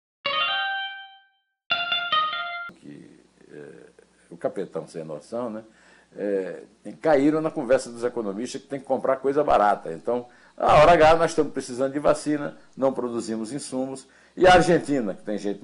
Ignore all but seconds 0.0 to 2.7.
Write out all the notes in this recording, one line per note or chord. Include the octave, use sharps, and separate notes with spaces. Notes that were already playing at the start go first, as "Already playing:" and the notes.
C#5
D#5
F5
G5
F5
F5
D#5
F5